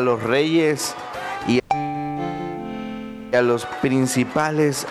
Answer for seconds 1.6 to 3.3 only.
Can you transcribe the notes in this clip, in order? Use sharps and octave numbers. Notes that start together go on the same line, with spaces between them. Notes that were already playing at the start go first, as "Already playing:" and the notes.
D3 G5
F3 F4 A4
A3 C4